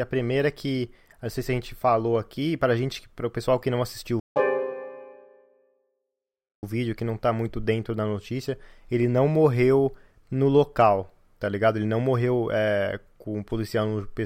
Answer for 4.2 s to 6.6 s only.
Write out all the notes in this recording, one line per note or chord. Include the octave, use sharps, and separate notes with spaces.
G4 G#4 B4 C5 D5 G#5